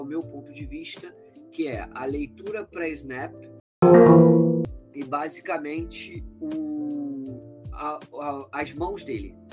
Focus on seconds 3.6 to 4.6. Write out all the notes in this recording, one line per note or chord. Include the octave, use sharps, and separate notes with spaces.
F3
A#3
E3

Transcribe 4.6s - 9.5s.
e basicamente o, a, a, as mãos dele.